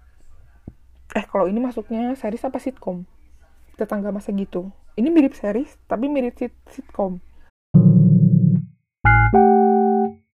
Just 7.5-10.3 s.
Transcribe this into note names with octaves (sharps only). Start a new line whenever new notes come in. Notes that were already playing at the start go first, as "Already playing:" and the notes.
A#2 D3 D#3 F3 F#3
G#1 A2 G#5 F6 F#6 C7
A3 G4 F#5 G5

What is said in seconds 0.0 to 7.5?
eh kalau ini masuknya series apa sitcom tetangga masa gitu. Ini mirip series tapi mirip sit sitcom